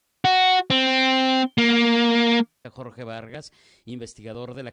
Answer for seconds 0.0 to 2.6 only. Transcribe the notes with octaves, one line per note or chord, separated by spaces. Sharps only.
F#4
C4
A#3